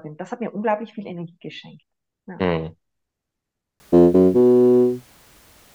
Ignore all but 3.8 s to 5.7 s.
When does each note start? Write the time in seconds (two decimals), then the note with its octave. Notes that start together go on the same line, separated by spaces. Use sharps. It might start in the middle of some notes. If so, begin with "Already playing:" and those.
3.93 F2
4.14 F#2
4.35 B2